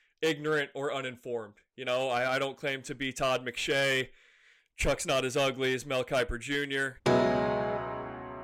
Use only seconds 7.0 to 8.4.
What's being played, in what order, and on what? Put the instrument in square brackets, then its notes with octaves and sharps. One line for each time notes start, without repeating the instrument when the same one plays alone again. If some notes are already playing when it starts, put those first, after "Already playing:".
[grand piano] C#2 B2 F#3 B3 E4 [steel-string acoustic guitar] G#3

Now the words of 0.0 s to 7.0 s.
ignorant or uninformed. You know, I, I don't claim to be Todd McShay. Chuck's not as ugly as Mel Kiper Jr.